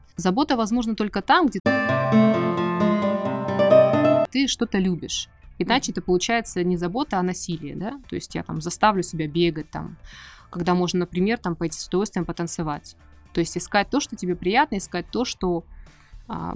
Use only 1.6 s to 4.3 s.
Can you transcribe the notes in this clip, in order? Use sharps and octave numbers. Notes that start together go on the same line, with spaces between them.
C4 D5
C3
A3
F3
F3
G#3
G3
C3
G3
D5
C3 D#5
D4 D#5
E5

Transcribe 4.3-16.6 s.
ты что-то любишь. Иначе это получается не забота, а насилие, да. То есть я там заставлю себя бегать там, когда можно, например, там пойти с удовольствием потанцевать. То есть искать то, что тебе приятно, искать то, что а,